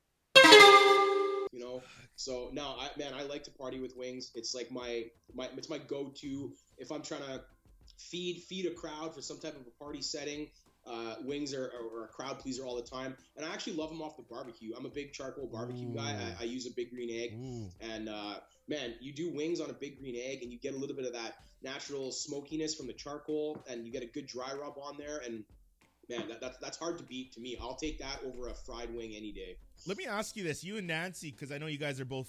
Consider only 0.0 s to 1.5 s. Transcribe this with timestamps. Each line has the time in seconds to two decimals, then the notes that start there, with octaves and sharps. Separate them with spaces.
0.36 C5
0.44 D#4
0.52 G#4
0.60 G4